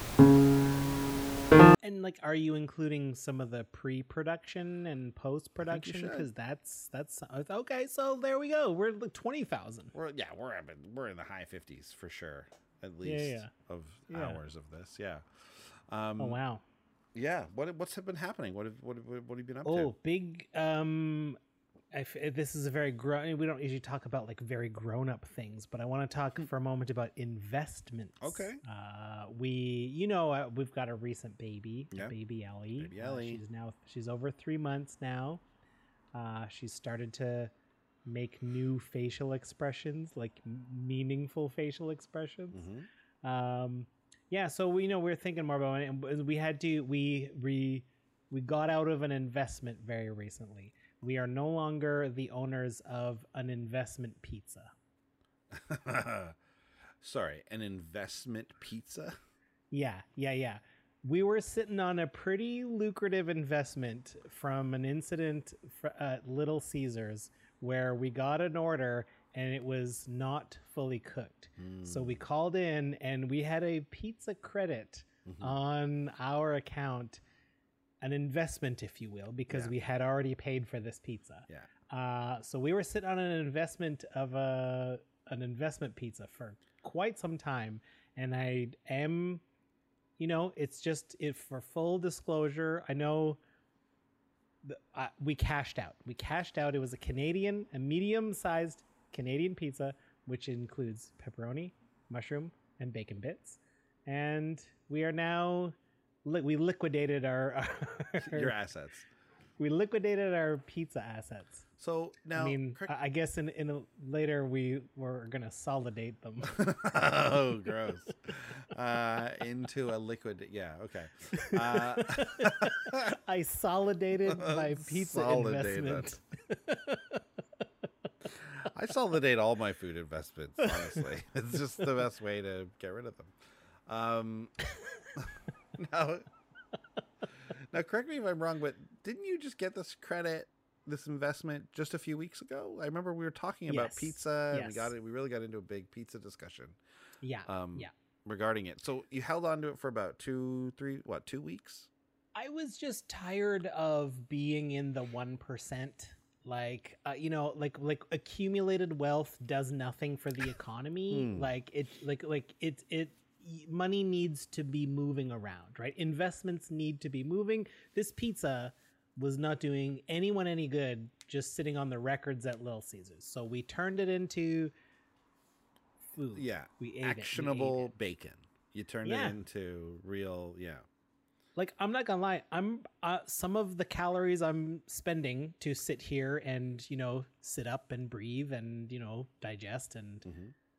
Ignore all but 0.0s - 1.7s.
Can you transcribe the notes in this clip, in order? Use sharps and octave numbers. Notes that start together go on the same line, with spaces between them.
C#3
D#3
F3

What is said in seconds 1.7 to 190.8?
and like, are you including some of the pre-production and post-production? Because that's that's okay. So there we go. We're like twenty thousand. we're yeah we're we're in the high fifties for sure, at least yeah. of Yeah. hours of this. Yeah, um, Oh wow. Yeah. What what's been happening? What have what have, what have you been up Oh, to? big. Um, I f- this is a very grown. We don't usually talk about like very grown-up things, but I want to talk for a moment about investments. Hmm. Okay. Uh, we, you know, uh, we've got a recent baby, Yeah. baby Ellie. Baby Uh, she's now she's over three months now. Uh, she's started to make new facial expressions, like meaningful facial expressions Mm-hmm. um yeah so we you know we are thinking more about it and we had to we we we got out of an investment very recently. We are no longer the owners of an investment pizza. Sorry, an investment pizza. yeah yeah yeah. We were sitting on a pretty lucrative investment from an incident at uh, little caesars where we got an order and it was not fully cooked so we called in and we had a pizza credit on our account an investment if you will because Yeah. we had already paid for this pizza Yeah, uh, so we were sitting on an investment of a an investment pizza for quite some time, and I am, you know, it's just if for full disclosure, I know. The, uh, we cashed out. We cashed out. It was a Canadian, a medium-sized Canadian pizza, which includes pepperoni, mushroom, and bacon bits, and we are now. Li- we liquidated our, our your assets. we liquidated our pizza assets. So now, I mean, I I guess in in a, later we were gonna solidate them. oh, gross. Uh, into a liquid. Yeah, okay. Uh, I solidated my pizza Solidated. investment. I solidate all my food investments. Honestly, it's just the best way to get rid of them. Um, now, now, correct me if I'm wrong, but didn't you just get this credit, this investment, just a few weeks ago? I remember we were talking about Yes. pizza. And we got it. We really got into a big pizza discussion Yeah, um, yeah. regarding it. So you held on to it for about two, three, what, two weeks? I was just tired of being in the one percent. Like uh, you know, like like accumulated wealth does nothing for the economy. Like it, like like it it money needs to be moving around, right? Investments need to be moving. This pizza was not doing anyone any good just sitting on the records at Little Caesars. So we turned it into food. Yeah, we ate it. We ate actionable it. bacon. You turned Yeah. it into real, yeah. Like i'm not gonna lie i'm uh, some of the calories i'm spending to sit here and you know sit up and breathe and you know digest and